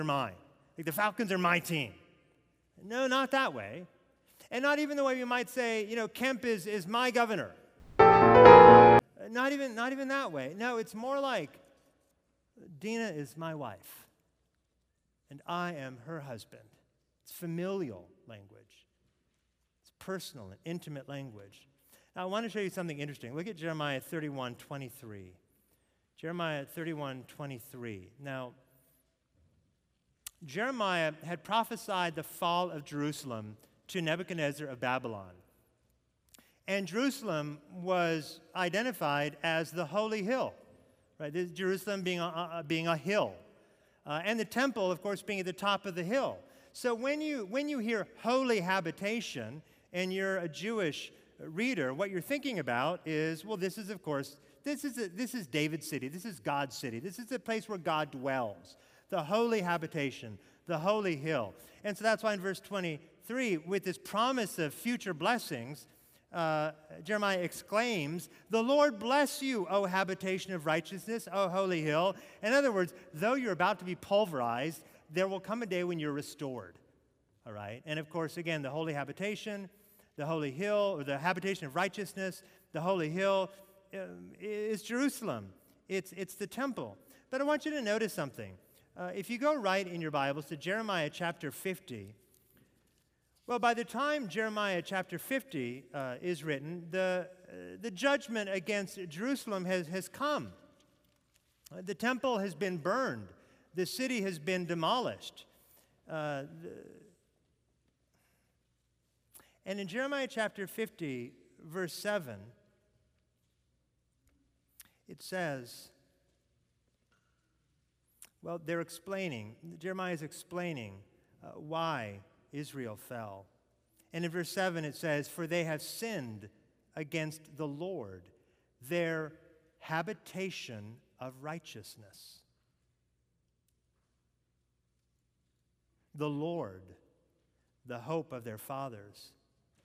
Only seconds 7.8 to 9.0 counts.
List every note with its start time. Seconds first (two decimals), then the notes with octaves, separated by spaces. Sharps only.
7.99 A#1 G4 A4
8.22 A#2
8.35 B4
8.45 A#1 G#4 A#4
8.68 A#2